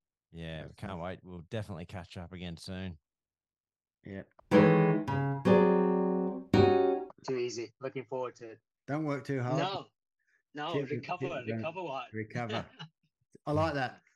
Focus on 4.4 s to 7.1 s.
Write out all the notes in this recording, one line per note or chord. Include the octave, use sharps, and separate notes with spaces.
D#3 E3 G#3 A3 E4 C#5
C#3
F#3 C4 G#4 D5
C#4 D#4 F#4 G4